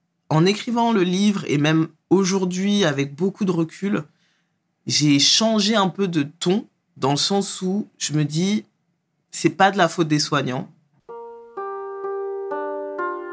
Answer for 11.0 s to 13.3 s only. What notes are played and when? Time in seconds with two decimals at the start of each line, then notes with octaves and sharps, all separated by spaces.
11.09 A#3
11.57 G4
12.04 G4
12.51 D4
12.98 F4